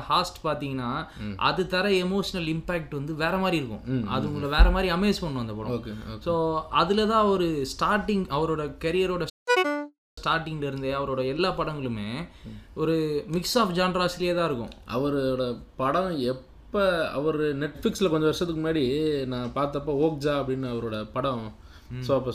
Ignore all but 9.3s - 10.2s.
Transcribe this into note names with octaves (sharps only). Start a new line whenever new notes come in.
B4
F#4
D4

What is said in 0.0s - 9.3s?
ஹாஸ்ட் பார்த்தீங்கன்னா அது தர எமோஷனல் இம்பாக்ட் வந்து வேற மாதிரி இருக்கும். அது உங்களை வேற மாதிரி அமேஸ் பண்ணும் அந்த படம். ஸோ அதில் தான் ஒரு ஸ்டார்டிங் அவரோட கெரியரோட